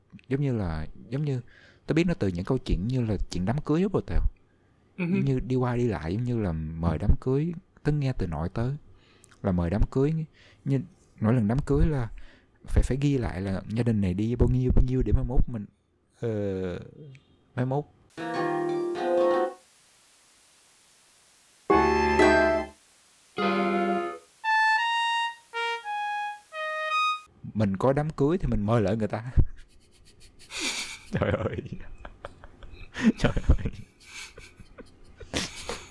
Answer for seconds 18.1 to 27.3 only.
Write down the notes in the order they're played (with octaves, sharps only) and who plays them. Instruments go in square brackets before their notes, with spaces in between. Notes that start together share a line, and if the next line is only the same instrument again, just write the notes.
[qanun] E3 A#3
D#3 G3 F4 C#6
D6
F3 G#3 B3 C4
A3 D#4
C4 F#4
[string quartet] D2 A5 C6 [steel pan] E4 F#5 G#5 [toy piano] G4
[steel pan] D#4 F#4 G#4 [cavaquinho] E5 G5
[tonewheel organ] G3 F5 [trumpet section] F4 [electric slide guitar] G#4 B4
[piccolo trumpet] A5
A#5
A#4
G#5
D#5
D#6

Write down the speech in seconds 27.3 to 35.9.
mình có đám cưới thì mình mời lại người ta. Trời ơi. Trời ơi.